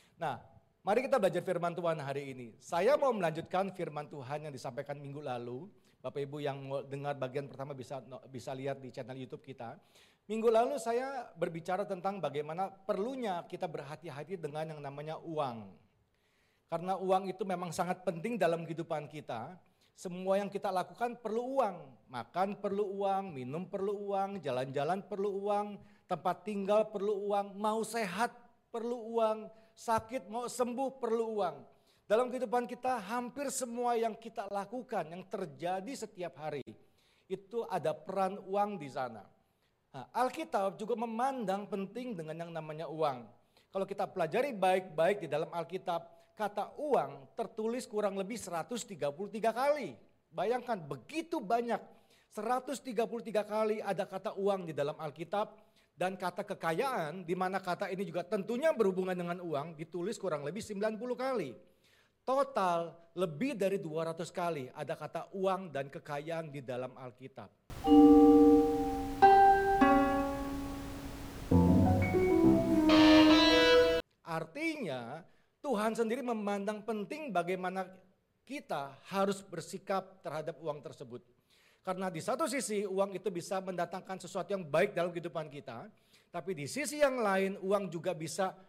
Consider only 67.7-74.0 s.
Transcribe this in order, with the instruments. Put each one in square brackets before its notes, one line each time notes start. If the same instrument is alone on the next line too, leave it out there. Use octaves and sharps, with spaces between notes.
[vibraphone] C#4 D4 A#4 G5
[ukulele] G4
C#4
[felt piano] F2
G1
F#5
C#7
F#4
E4
C2
[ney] D#4
[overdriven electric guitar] C5 D#5
E4
[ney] B4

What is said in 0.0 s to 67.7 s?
Nah, mari kita belajar firman Tuhan hari ini. Saya mau melanjutkan firman Tuhan yang disampaikan minggu lalu. Bapak Ibu yang dengar bagian pertama bisa bisa lihat di channel YouTube kita. Minggu lalu saya berbicara tentang bagaimana perlunya kita berhati-hati dengan yang namanya uang. Karena uang itu memang sangat penting dalam kehidupan kita. Semua yang kita lakukan perlu uang. Makan perlu uang, minum perlu uang, jalan-jalan perlu uang, tempat tinggal perlu uang, mau sehat perlu uang, sakit mau sembuh perlu uang. Dalam kehidupan kita hampir semua yang kita lakukan, yang terjadi setiap hari, itu ada peran uang di sana. Nah, Alkitab juga memandang penting dengan yang namanya uang. Kalau kita pelajari baik-baik di dalam Alkitab, kata uang tertulis kurang lebih 133 kali. Bayangkan begitu banyak, 133 kali ada kata uang di dalam Alkitab dan kata kekayaan di mana kata ini juga tentunya berhubungan dengan uang ditulis kurang lebih 90 kali. Total lebih dari 200 kali ada kata uang dan kekayaan di dalam Alkitab.